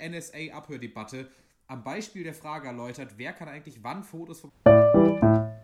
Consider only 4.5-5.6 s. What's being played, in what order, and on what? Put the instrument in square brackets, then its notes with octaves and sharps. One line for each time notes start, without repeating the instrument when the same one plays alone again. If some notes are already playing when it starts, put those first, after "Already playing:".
[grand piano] A2 D5
E3 G3
A2